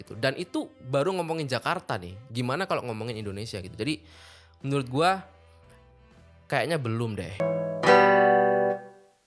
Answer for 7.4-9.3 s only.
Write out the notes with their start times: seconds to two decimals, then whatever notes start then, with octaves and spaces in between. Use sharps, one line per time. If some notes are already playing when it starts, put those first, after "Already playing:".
Already playing: G#2 E3 C#5
7.83 B2 G3 B3